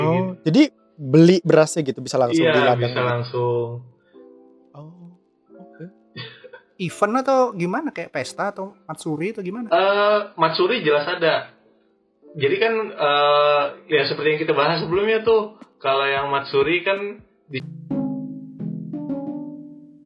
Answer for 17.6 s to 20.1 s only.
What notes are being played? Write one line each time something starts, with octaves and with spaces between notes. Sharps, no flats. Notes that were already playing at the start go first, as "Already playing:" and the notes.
Already playing: C#3 E3
D#3 G#3 C4 C#4
C#3 E3 G#3 B3
D4
C#4
D#3 F#3 B3 D4